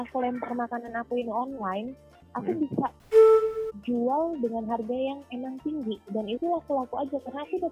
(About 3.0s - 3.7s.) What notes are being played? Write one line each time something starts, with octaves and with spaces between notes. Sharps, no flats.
A4